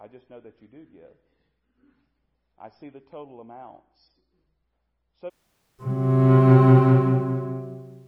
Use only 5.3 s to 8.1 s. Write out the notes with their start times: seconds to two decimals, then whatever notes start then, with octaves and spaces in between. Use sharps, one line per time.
5.83 C3 F#3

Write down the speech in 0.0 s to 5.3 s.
I just know that you do give. I see the total amounts. So